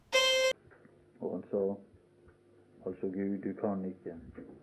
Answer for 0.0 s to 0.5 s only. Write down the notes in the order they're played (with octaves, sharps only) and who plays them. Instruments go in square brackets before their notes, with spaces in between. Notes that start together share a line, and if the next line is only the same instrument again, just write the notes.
[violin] C5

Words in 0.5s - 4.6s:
Og han sa, altså Gud, du kan ikke,